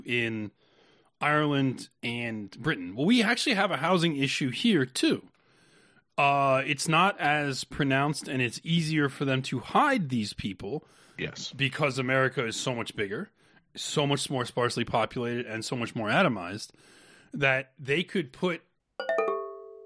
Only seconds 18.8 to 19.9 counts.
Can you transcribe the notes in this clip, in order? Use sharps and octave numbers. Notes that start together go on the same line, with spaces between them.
C5
E5
A4
G4